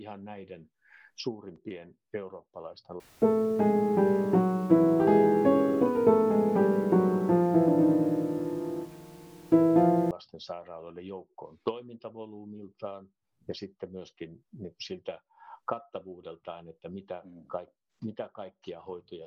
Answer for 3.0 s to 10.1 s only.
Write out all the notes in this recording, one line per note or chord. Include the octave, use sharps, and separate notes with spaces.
A3 A4
G#3 G#4
G3 G4
F#3 F#4
E3 E4
G4
G#3 G#4
C#4 C#5
B3 B4
A#4
A3 A4
G#3 G#4
G3 G4
F#3 F#4
F3 F4
E3 E4
D4
D#3 D#4
E3 E4
F3 F4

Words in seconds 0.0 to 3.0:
ihan näiden suurimpien eurooppalaisten